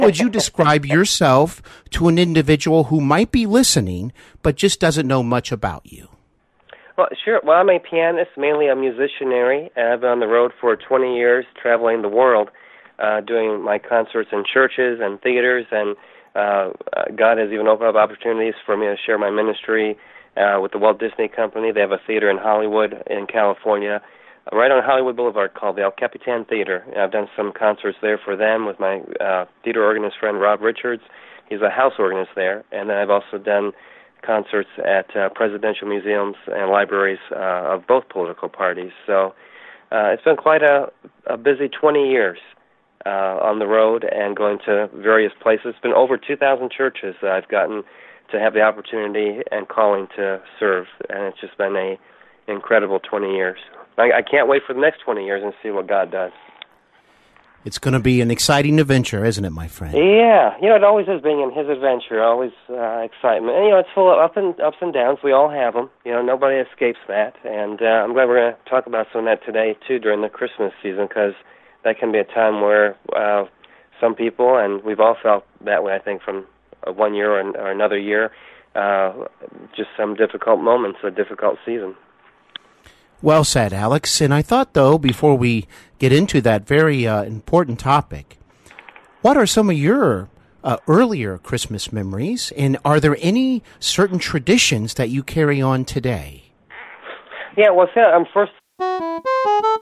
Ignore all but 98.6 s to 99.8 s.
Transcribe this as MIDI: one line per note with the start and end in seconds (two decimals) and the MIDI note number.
98.80 98.99 66
98.99 99.18 64
99.25 99.45 72
99.45 99.59 68
99.63 99.75 69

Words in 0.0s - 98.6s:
would you describe yourself to an individual who might be listening but just doesn't know much about you? Well, sure. Well, I'm a pianist, mainly a musicianary, and I've been on the road for 20 years, traveling the world, uh, doing my concerts in churches and theaters, and uh, uh, God has even opened up opportunities for me to share my ministry uh, with the Walt Disney Company. They have a theater in Hollywood, in California, uh, right on Hollywood Boulevard, called the El Capitan Theater. I've done some concerts there for them with my uh, theater organist friend Rob Richards. He's a house organist there, and then I've also done concerts at uh, presidential museums and libraries uh, of both political parties. So uh, it's been quite a, a busy 20 years uh, on the road and going to various places. It's been over 2,000 churches that I've gotten to have the opportunity and calling to serve, and it's just been a incredible 20 years. I, I can't wait for the next 20 years and see what God does. It's going to be an exciting adventure, isn't it, my friend? Yeah, you know, it always is being in his adventure, always uh, excitement. And, you know, it's full of up and ups and downs. We all have them. You know, nobody escapes that. And uh, I'm glad we're going to talk about some of that today too during the Christmas season because that can be a time where uh, some people, and we've all felt that way, I think, from uh, one year or, or another year, uh, just some difficult moments, a difficult season. Well said, Alex. And I thought, though, before we get into that very uh, important topic, what are some of your uh, earlier Christmas memories? And are there any certain traditions that you carry on today? Yeah, well, see, I'm first